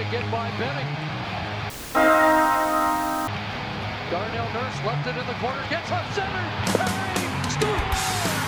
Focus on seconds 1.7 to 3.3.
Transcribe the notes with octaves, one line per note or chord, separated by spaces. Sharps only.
C4 D#4 F5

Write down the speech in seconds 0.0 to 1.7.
to get by Benning.